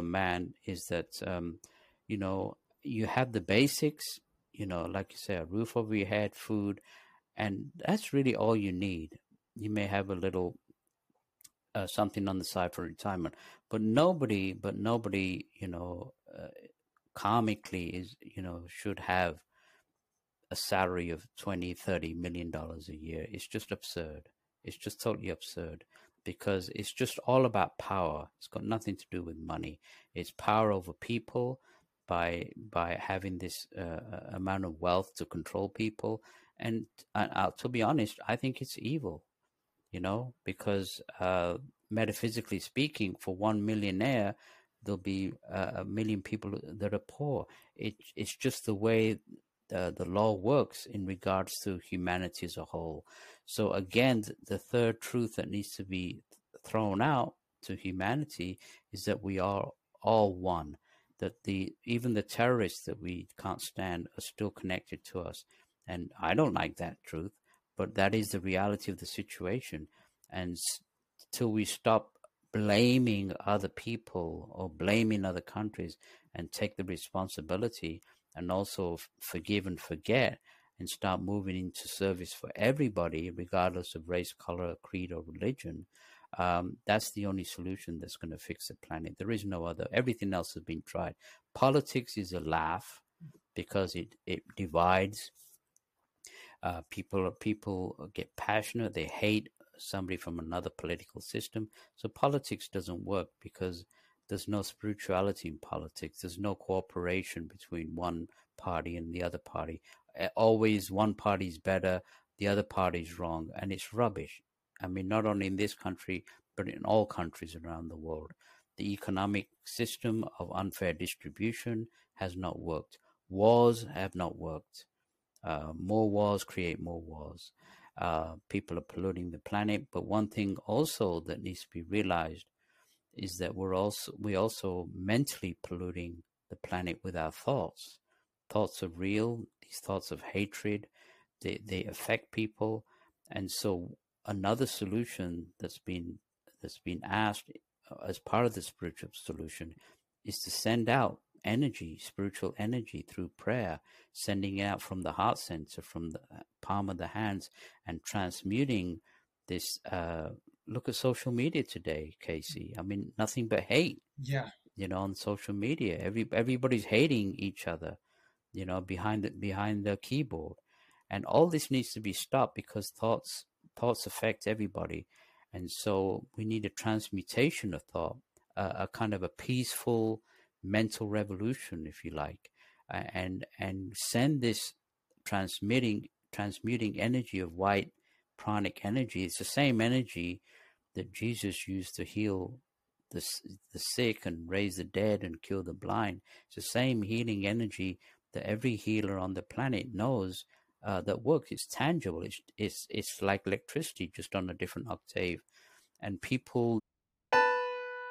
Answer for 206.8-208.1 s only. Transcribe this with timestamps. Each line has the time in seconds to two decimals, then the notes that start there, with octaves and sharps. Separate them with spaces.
207.33 B4 A5